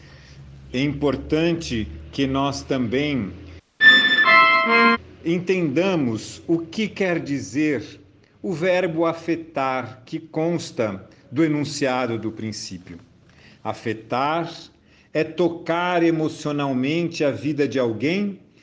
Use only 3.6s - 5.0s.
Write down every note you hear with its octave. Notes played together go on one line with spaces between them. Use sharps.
A6
E5 C6
A#3 C6